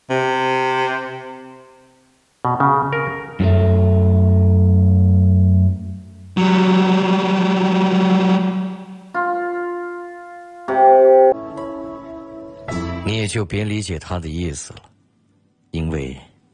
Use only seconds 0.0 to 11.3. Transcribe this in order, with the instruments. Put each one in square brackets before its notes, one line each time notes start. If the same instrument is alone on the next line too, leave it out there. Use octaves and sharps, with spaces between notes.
[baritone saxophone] C3
[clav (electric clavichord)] B2
C#3
A#4
[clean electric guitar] F#2 F#3 A3
[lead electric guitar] F#3 G3
[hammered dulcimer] F4
C3